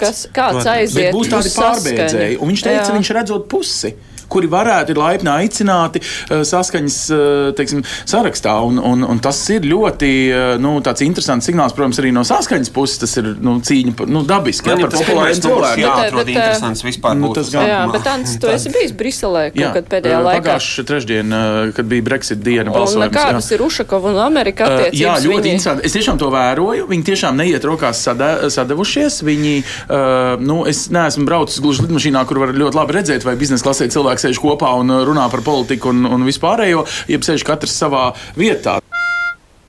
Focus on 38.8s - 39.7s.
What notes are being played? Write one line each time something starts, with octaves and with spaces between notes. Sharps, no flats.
F5